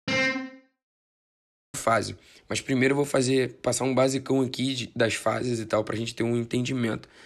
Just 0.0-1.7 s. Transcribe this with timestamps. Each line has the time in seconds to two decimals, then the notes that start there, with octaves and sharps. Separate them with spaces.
0.08 C4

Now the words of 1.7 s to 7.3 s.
fase. Mas primeiro eu vou fazer passar um basicão aqui de, das fases e tal para a gente ter um entendimento